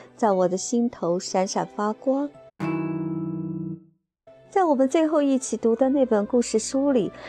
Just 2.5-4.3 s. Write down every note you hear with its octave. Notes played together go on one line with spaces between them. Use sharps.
F#2 D#3 E3 E4